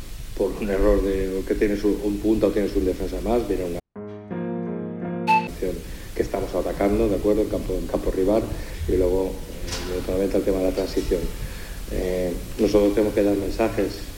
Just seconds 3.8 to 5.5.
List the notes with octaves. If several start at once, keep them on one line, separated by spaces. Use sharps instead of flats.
G#2
F3 A#3
G#2
F3 A#3
A5